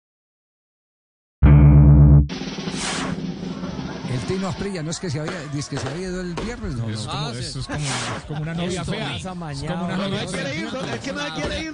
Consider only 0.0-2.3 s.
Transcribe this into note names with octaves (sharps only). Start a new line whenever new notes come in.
C#2 D3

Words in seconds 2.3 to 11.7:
El Tino Asprilla, no es que se había, dice que se había ido el viernes, no. Es no. como, Ah, sí. eso es como, es como una novia fea. Es mañana. como una No, novia No quiere fea. ir, don- es que no quiere ir,